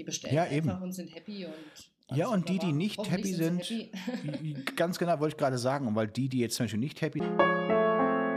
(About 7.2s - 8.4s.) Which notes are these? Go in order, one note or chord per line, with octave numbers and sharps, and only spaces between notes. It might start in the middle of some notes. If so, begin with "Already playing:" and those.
Already playing: F3 G#3
F3 C#5
A3 E5
C4